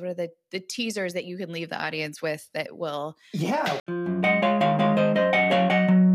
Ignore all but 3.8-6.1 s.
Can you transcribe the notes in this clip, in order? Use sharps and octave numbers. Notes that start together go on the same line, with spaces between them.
F3
F#2
G#3 D#5 F#5
G#3 C#5 F5
D#3 C#5 F5
G#3 C#5 F5
D#3 C5 D#5
F#2 C5 D#5
F#2 D#5 F#5
F#3 C#5 F5
F#3 D#5 F#5
F#3